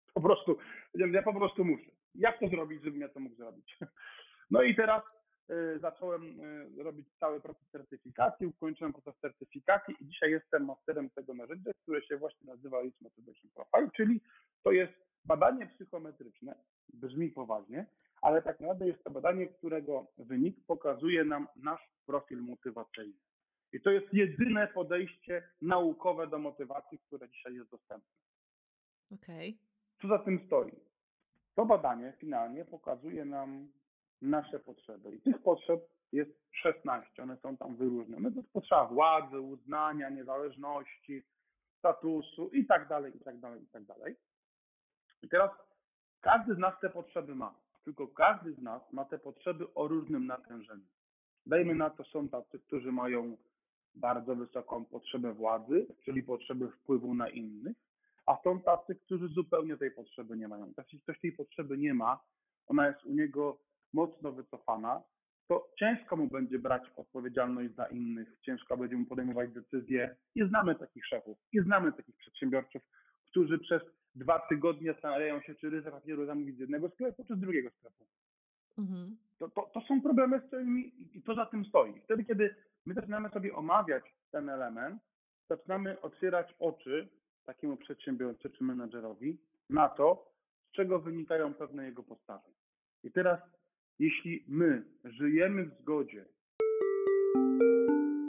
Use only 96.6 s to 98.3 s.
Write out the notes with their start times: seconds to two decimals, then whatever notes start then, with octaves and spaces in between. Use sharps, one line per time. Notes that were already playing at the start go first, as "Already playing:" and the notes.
Already playing: A4
96.81 G4
97.07 G4
97.35 C4
97.60 A#4
97.88 D4